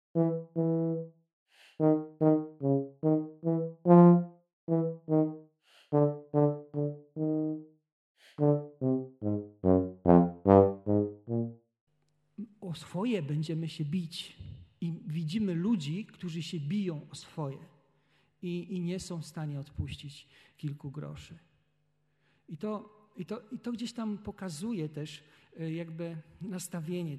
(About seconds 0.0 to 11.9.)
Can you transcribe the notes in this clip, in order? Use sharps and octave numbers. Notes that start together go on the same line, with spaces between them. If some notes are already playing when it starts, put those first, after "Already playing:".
E3
E3
D#3
D#3
C#3
D#3
E3
F3
E3
D#3
D3
D3
D3
D#3
D3
C3
G#2
F#2
F2
G2
G#2
A#2